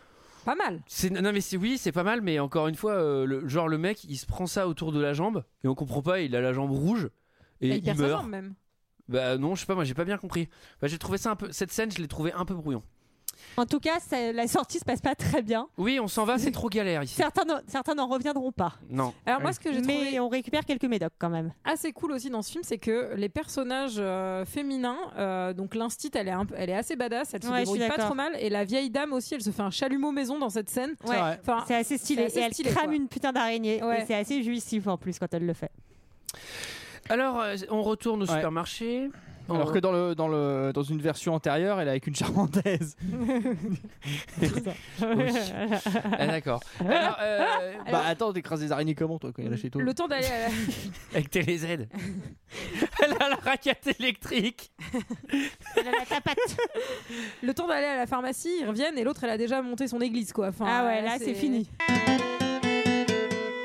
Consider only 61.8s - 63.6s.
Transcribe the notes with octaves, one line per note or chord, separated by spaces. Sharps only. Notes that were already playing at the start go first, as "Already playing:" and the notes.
Already playing: E4
B3
A3
C4
B3 F4
C4
B3 A4
B3
A3 B4
A3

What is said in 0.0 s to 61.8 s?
Pas mal. C'est- Non, mais c'est oui, c'est pas mal, mais encore une fois, euh, le, genre le mec, il se prend ça autour de la jambe, et on comprend pas, il a la jambe rouge, et, Et il il perd sa meurt. jambe même. Bah non, je sais pas, moi j'ai pas bien compris. Bah, j'ai trouvé ça un peu. Cette scène, je l'ai trouvé un peu brouillon. En tout cas, ça- la sortie se passe pas très bien. Oui, on s'en va, c'est trop galère ici. Certains, n'en- certains n'en reviendront pas. Non. Alors moi, ce que j'ai Mais trouvé on récupère quelques médocs quand même. assez cool aussi dans ce film, c'est que les personnages euh, féminins, euh, donc l'instit, elle est, un peu- elle est assez badass, elle se Ouais, je suis débrouille pas d'accord. trop mal, et la vieille dame aussi, elle se fait un chalumeau maison dans cette scène. Ouais, vrai. Enfin, c'est assez stylé. c'est assez et elle stylé, crame quoi. une putain d'araignée. Ouais. Et c'est assez jouissif en plus quand elle le fait. Alors, euh, on retourne au Ouais. supermarché. Alors que dans, le, dans, le, dans une version antérieure, elle est avec une charentaise. Ah, d'accord. Alors, euh, bah attends, t'écrases des araignées comment toi quand il y en a chez toi le temps d'aller à la... avec TéléZ. Elle a la raquette électrique. Elle a la tapate. le temps d'aller à la pharmacie, ils reviennent et l'autre elle a déjà monté son église quoi. Enfin, Ah ouais, là, c'est fini.